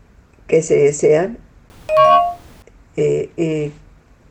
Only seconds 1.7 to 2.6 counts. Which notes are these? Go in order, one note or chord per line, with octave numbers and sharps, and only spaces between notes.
D#5
C#6
F5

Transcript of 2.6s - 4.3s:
Eh, eh,